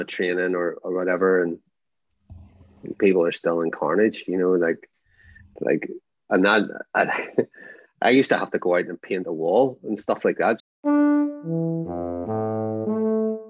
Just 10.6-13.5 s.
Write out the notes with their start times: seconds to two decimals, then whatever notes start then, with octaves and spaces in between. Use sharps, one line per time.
10.85 D4
11.43 E3
11.86 F2
12.26 A2
12.87 A3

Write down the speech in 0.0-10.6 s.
training or or whatever, and people are still in carnage. You know, like like and that I, I used to have to go out and paint a wall and stuff like that.